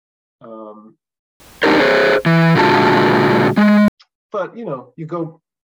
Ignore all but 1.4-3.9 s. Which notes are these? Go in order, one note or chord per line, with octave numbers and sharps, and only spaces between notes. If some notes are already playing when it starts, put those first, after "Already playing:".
C4 D4 D#4 G4 A#4 C5
G#4 C5 C#5
E3
A#2 D3 G#3 F4 F#4 A5
G#3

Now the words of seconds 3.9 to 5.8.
but you know, you go